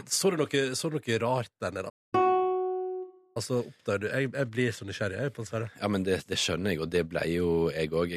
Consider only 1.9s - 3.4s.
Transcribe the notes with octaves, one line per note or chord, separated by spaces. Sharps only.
F#4